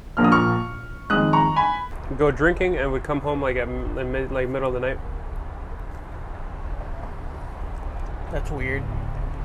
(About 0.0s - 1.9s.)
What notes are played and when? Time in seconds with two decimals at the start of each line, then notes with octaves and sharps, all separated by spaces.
0.17 A#1 A#2 F3 A#3 F6
0.24 D#6
0.32 C#6 F6
1.10 F2 D#3 G#3 D#6 F#6
1.33 A#5 C#6
1.56 G#5 B5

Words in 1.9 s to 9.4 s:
go drinking, and would come home like at mid, like middle of the night. That's weird.